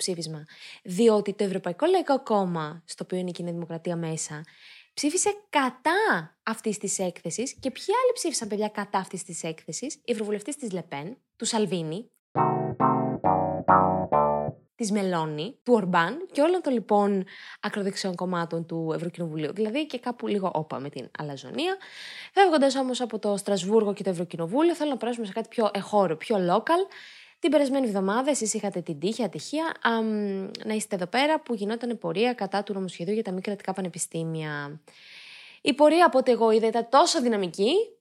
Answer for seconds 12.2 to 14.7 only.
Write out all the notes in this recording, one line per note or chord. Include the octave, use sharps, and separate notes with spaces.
C3 D#3 A3 C4 F#4
C3 D#3 A3 C4 F#4
F#2 D#3 F#3 A#3 D4
F#2 D#3 F#3 A#3 D4
D2 D3 A3 D4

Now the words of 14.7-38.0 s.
της Μελώνη, του Ορμπάν και όλων των λοιπόν ακροδεξιών κομμάτων του Ευρωκοινοβουλίου. Δηλαδή και κάπου λίγο όπα με την αλαζονία. Φεύγοντας όμως από το Στρασβούργο και το Ευρωκοινοβούλιο, θέλω να περάσουμε σε κάτι πιο εχώρο, πιο local. Την περασμένη εβδομάδα εσείς είχατε την τύχη, ατυχία, να είστε εδώ πέρα που γινόταν πορεία κατά του νομοσχεδίου για τα μη κρατικά πανεπιστήμια. Η πορεία από ό,τι εγώ είδα ήταν τόσο δυναμική